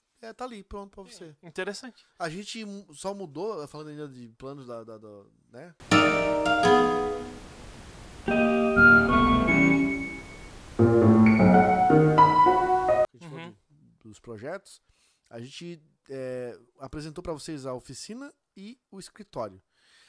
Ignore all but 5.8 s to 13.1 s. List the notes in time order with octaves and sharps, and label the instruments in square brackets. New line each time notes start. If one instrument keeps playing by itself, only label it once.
[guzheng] D#4 G4 A#4 D5 E5
F5
B3 G#4
[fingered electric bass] A#3 [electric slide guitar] G4 D#5
[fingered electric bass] D1 A#3 [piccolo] F6
[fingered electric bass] E1 C2 [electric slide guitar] A3 B3 [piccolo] C#6
[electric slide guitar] E3 G3 [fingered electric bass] C#4 [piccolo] C#7
[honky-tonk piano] A#2
A2
C#7
B1
F#5
D#3
B5
F#4
D#5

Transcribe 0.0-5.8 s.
é, tá ali, pronto pra você. Interessante. A gente só mudou, falando ainda de planos da, da- da- né?